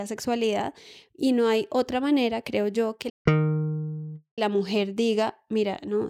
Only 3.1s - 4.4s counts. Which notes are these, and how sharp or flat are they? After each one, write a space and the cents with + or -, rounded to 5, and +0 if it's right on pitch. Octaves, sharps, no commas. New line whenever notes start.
D#3 -15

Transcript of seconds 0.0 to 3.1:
la sexualidad y no hay otra manera, creo yo, que